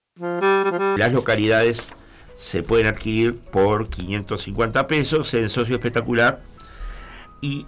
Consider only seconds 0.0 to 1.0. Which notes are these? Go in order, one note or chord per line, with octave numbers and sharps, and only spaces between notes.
F3
G3
G3
F3
G3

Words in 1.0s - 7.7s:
las localidades se pueden adquirir por 550 pesos en socio espectacular y